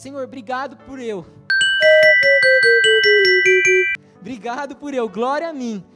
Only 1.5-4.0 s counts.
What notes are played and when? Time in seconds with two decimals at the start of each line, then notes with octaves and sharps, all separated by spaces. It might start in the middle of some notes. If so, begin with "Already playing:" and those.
Already playing: G6
1.61 F#7
1.82 D#5 B6
2.03 B6
2.23 C#5 B6
2.43 C5 G6
2.63 A#4 G6
2.84 A4 F#7
3.04 G#4 B6
3.19 G4
3.25 F#4 B6
3.45 F#4 D7
3.65 F#4 D7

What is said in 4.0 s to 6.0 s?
Obrigado por eu. Glória a mim.